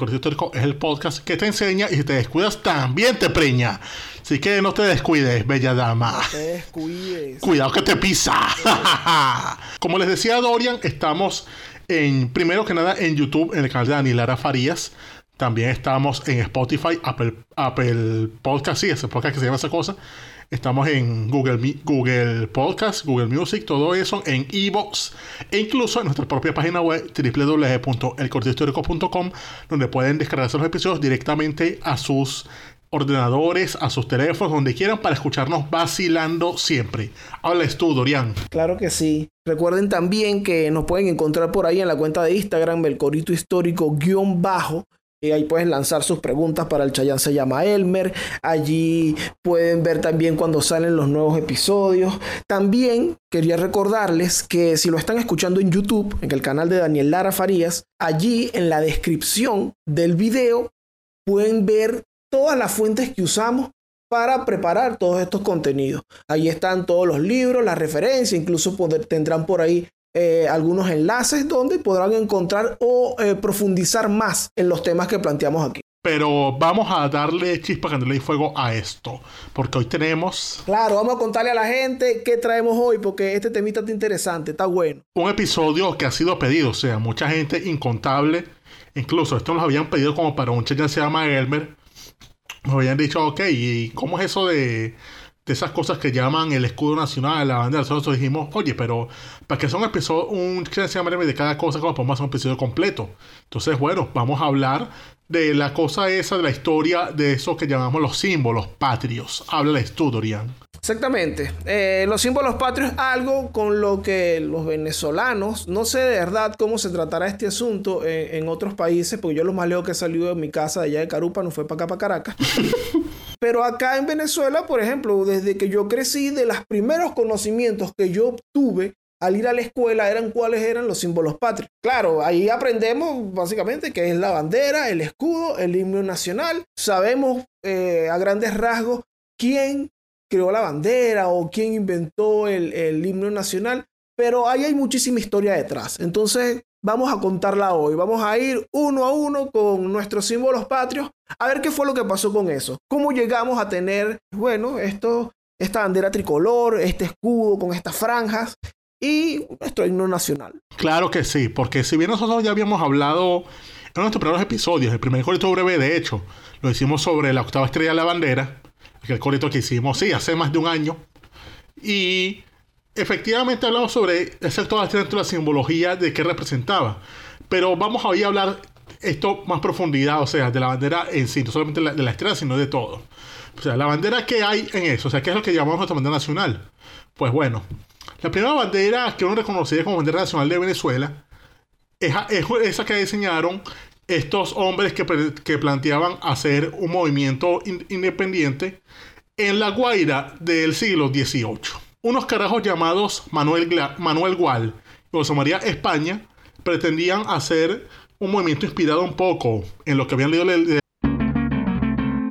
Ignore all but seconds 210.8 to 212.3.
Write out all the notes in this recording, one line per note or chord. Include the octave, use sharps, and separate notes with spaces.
C#2 A#3 C#4
A3 C4
C#2
A#3 C#4
C2 A3 C4
F#3 A#3
C2
A3 C4
C#2 A3 C4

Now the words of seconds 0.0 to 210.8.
Correo Histórico es el podcast que te enseña y si te descuidas también te preña. Así que no te descuides, bella dama. No te descuides. Cuidado que te pisa. Como les decía Dorian, estamos en, primero que nada en YouTube, en el canal de Daniel Lara Farías. También estamos en Spotify, Apple, Apple Podcast, sí, ese podcast que se llama esa cosa. Estamos en Google, Google Podcast, Google Music, todo eso, en Evox e incluso en nuestra propia página web www.elcortehistórico.com donde pueden descargarse los episodios directamente a sus ordenadores, a sus teléfonos, donde quieran para escucharnos vacilando siempre. Hablas tú, Dorian. Claro que sí. Recuerden también que nos pueden encontrar por ahí en la cuenta de Instagram, el corito histórico guion bajo. Y ahí pueden lanzar sus preguntas para el Chayán se llama Elmer. Allí pueden ver también cuando salen los nuevos episodios. También quería recordarles que si lo están escuchando en YouTube, en el canal de Daniel Lara Farías, allí en la descripción del video pueden ver todas las fuentes que usamos para preparar todos estos contenidos. Ahí están todos los libros, las referencias, incluso tendrán por ahí eh, algunos enlaces donde podrán encontrar o eh, profundizar más en los temas que planteamos aquí. Pero vamos a darle chispa, candela y fuego a esto. Porque hoy tenemos. Claro, vamos a contarle a la gente qué traemos hoy. Porque este temita está interesante, está bueno. Un episodio que ha sido pedido. O sea, mucha gente incontable. Incluso esto nos habían pedido como para un ya se llama Elmer. Nos habían dicho, ok, ¿y cómo es eso de, de esas cosas que llaman el escudo nacional, la bandera? Nosotros dijimos, oye, pero para que un episodio, un de cada cosa, como podemos hacer un episodio completo. Entonces, bueno, vamos a hablar de la cosa esa, de la historia de eso que llamamos los símbolos patrios. Háblales tú, Dorian. Exactamente. Eh, los símbolos patrios algo con lo que los venezolanos, no sé de verdad cómo se tratará este asunto en, en otros países, porque yo lo más lejos que he salido de mi casa de allá de Carupa no fue para acá, para Caracas. Pero acá en Venezuela, por ejemplo, desde que yo crecí, de los primeros conocimientos que yo obtuve al ir a la escuela eran cuáles eran los símbolos patrios. Claro, ahí aprendemos básicamente que es la bandera, el escudo, el himno nacional. Sabemos eh, a grandes rasgos quién creó la bandera o quién inventó el, el himno nacional, pero ahí hay muchísima historia detrás. Entonces, vamos a contarla hoy. Vamos a ir uno a uno con nuestros símbolos patrios a ver qué fue lo que pasó con eso. Cómo llegamos a tener, bueno, esto, esta bandera tricolor, este escudo con estas franjas y nuestro himno nacional. Claro que sí, porque si bien nosotros ya habíamos hablado en nuestros primeros episodios, el primer corito breve, de hecho, lo hicimos sobre la octava estrella de la bandera, aquel corito que hicimos, sí, hace más de un año. Y efectivamente hablamos sobre esa octava estrella dentro de la simbología de qué representaba. Pero vamos hoy a hablar esto más profundidad, o sea, de la bandera en sí, no solamente de la, estrella, sino de todo. O sea, la bandera que hay en eso, o sea, ¿qué es lo que llamamos nuestra bandera nacional? Pues bueno, la primera bandera que uno reconocería como bandera nacional de Venezuela es, es esa que diseñaron estos hombres que, que planteaban hacer un movimiento in, independiente en la Guaira del siglo XVIII. Unos carajos llamados Manuel, Manuel Gual y José María España pretendían hacer un movimiento inspirado un poco en lo que habían leído de la